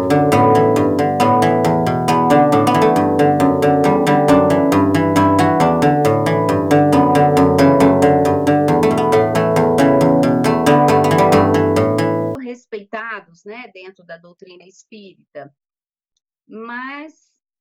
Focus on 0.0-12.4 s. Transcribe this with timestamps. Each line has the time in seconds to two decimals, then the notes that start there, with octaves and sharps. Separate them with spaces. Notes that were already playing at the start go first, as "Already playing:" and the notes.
Already playing: F#2 A2
0.10 D3
0.32 A2 B3
0.55 E3
0.76 G2
0.99 D3
1.20 A2 B3
1.42 E3
1.64 E2
1.86 B2
2.08 E2 B3
2.30 D3 D4
2.52 A2 D4
2.67 B3
2.74 E3
2.82 A3
2.96 G2
3.19 D3
3.40 F#2
3.62 D3
3.84 E2 G3
4.07 D3 G3
4.28 F#2 D4
4.50 E3
4.72 G2
4.94 E3
5.16 G2 E4
5.39 E3 F#4
5.60 E2 D4
5.82 D3
6.05 A2
6.26 E3
6.49 G2
6.71 D3
6.92 F#2 B3
7.15 D3
7.37 F#2
7.58 C#3 E3
7.80 F#2 A3
8.02 D3
8.25 G2
8.47 D3
8.68 E2
8.83 A3
8.91 B2
8.97 B3
9.12 A2 A3
9.35 E3 A3
9.56 E2
9.78 C#3 E3
10.01 E2
10.23 B2
10.44 E2 A3
10.66 D3 B3
10.88 G2 A3
11.04 B3
11.11 E3
11.18 G3
11.32 G2 A3
11.54 E3
11.76 A2
11.98 E3